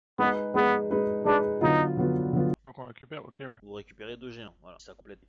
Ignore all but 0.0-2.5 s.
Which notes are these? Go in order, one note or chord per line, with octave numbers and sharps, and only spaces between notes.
G#3 B3 D#4 G#4 B4
G#3 B3 D#4 G#4 B4
G#3 D#4 G#4 B4
G#3 D4 D#4 G#4 B4
D3 F#3 B3 D#4 F4
D3 F#3 B3 F4
D3 F#3 B3 F4